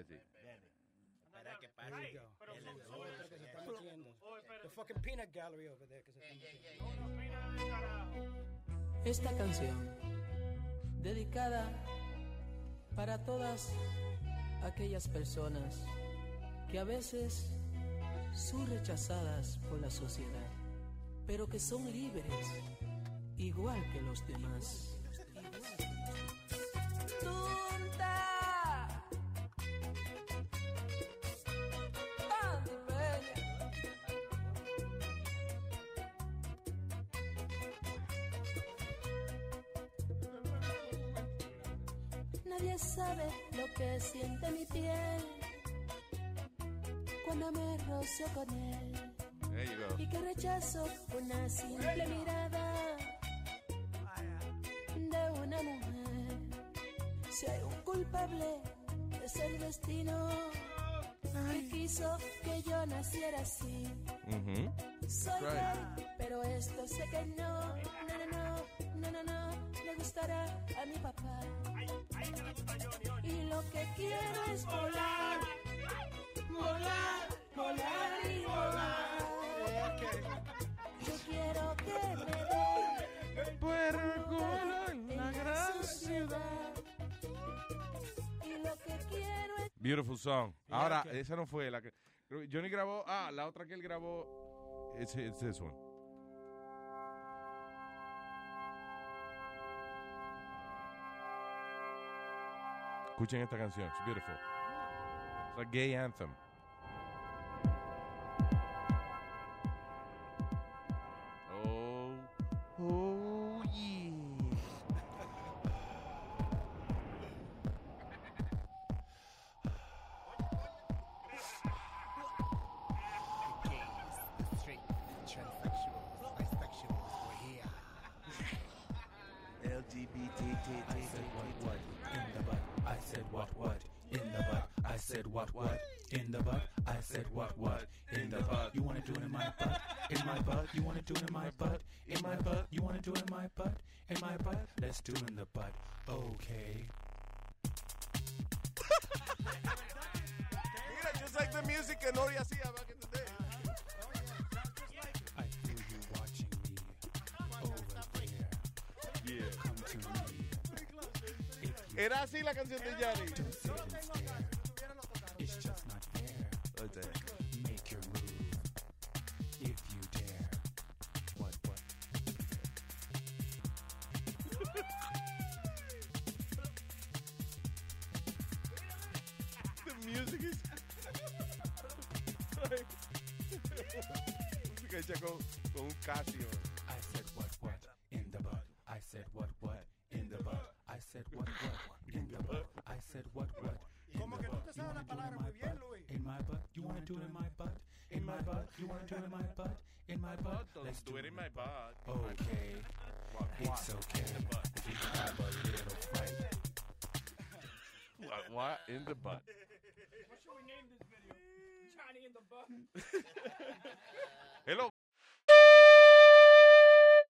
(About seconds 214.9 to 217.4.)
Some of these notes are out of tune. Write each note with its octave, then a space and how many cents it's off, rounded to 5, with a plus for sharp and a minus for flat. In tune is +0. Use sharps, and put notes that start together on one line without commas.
D5 +30